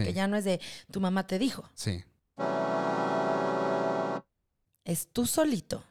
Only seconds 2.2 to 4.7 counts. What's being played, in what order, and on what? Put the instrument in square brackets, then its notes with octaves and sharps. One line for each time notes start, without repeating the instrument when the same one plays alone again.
[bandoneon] C3 E3 F#3 G3 A3 C#4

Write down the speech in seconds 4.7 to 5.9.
es tú solito.